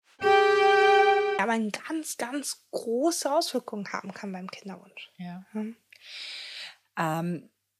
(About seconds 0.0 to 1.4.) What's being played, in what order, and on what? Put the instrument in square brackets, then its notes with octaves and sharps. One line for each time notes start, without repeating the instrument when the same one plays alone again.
[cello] G4 [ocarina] G#4 [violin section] G5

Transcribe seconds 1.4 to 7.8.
aber eine ganz, ganz große Auswirkungen haben kann beim Kinderwunsch. Ja. Hm. Ähm,